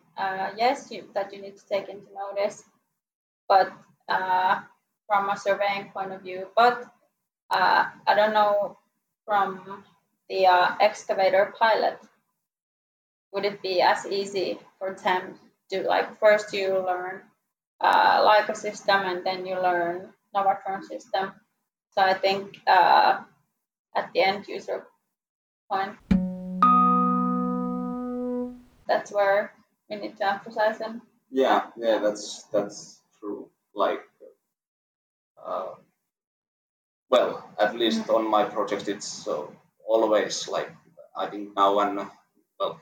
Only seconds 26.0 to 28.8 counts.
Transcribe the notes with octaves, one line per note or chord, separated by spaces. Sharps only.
F#3
B3 D#6